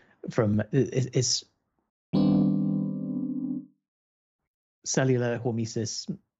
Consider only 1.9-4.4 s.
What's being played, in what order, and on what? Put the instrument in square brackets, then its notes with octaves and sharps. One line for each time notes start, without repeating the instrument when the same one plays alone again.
[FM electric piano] D#3 G3 B3 C4 D4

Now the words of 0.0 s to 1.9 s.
from is,